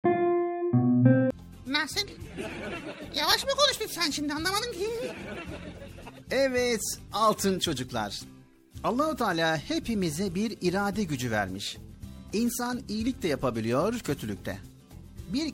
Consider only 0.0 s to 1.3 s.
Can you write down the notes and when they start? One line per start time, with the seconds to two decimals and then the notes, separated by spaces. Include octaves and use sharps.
0.05 F4
0.73 B2
1.05 C4